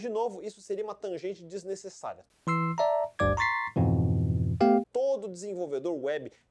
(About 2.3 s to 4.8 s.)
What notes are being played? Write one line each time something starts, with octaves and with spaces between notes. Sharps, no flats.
E3 C6 E6 C7
D5 E5 A5 A#5
G#1 D2 G2 D5 D6 G#6
A#5 C6 C#6 A6 B6 C7
F2 G#2 B2 E3
A3 B3 G4 F5 G5